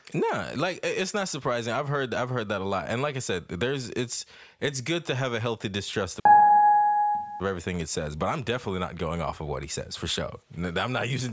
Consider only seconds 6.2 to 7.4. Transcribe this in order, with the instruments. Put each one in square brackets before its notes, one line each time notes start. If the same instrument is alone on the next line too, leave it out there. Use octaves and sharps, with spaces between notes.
[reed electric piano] G#5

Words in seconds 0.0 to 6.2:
Nah, like it's not surprising. I've heard I've heard that a lot. And like I said, there's it's it's good to have a healthy distrust